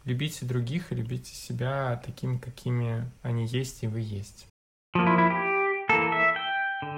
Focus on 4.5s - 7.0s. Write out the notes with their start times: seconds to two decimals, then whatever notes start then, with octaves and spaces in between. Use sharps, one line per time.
4.95 F3 A#3
5.07 E4
5.18 E4
5.30 G4
5.89 E3 A#3 A4
6.12 E5
6.36 G5
6.82 D3